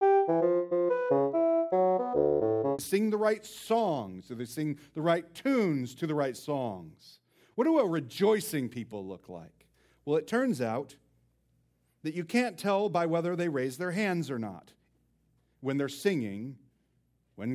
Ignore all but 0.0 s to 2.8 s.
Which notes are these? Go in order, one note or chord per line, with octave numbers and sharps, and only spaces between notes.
G4
E3
F3
F3
B4
C#3
E4
F#3
B3
D2
A2
C#3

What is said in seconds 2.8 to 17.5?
sing the right songs? Do they sing the right tunes to the right songs? What do a rejoicing people look like? Well, it turns out that you can't tell by whether they raise their hands or not when they're singing when